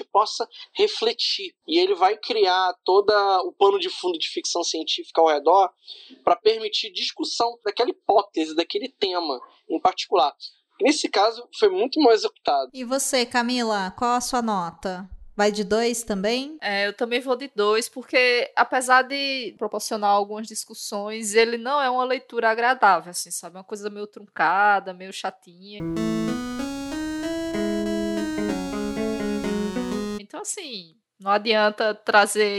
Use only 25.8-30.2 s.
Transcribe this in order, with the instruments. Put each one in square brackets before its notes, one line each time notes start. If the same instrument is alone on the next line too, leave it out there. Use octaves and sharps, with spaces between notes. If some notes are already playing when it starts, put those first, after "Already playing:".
Already playing: [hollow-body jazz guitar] E3
[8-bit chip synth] A3
B3
C#4
D#4
E4
[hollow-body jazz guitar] G#3 [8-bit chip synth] E4
[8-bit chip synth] E4
D#4
[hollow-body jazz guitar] G#3
[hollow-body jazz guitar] F#3 [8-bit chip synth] C#4
[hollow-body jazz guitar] G#3
A3
G#3
[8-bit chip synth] F#3 [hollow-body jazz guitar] G#3
[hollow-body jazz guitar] B3
[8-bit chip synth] G#3